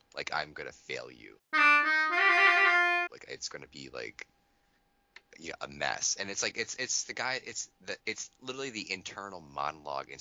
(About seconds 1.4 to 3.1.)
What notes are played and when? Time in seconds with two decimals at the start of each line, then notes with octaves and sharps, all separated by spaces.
1.54 D#4
1.58 D4
1.85 D#4
2.11 F4
2.20 G4
2.29 F4
2.38 G4
2.47 F4
2.56 G4
2.65 F4